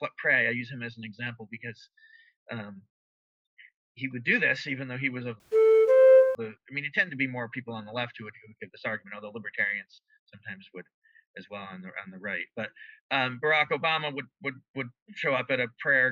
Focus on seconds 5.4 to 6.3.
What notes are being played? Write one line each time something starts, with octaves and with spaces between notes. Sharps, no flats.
A4
C5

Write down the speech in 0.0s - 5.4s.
pray, I use him as an example because um, he would do this, even though he was of